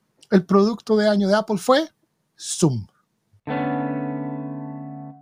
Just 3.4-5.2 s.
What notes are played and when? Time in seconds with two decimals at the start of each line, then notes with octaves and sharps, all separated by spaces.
3.47 D3 A3 B3 C#4